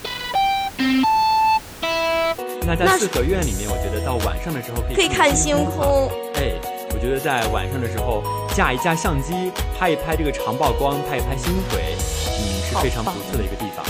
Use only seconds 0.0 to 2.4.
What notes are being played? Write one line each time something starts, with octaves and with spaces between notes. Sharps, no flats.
B4
G5
C4
A5
E4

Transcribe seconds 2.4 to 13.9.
那在四合院里面，我觉得到晚上的时候可以可以看星空。哎，我觉得在晚上的时候架一架相机，拍一拍这个长曝光，拍一拍星轨，嗯，是非常不错的一个地方。